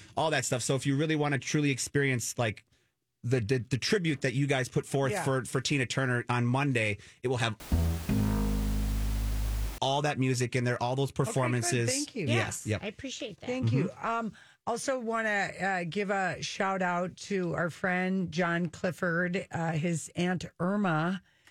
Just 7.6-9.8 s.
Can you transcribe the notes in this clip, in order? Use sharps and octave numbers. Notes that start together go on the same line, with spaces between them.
E2
G#1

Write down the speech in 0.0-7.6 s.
all that stuff. So if you really want to truly experience like. The, the the tribute that you guys put forth Yeah. for for Tina Turner on Monday, it will have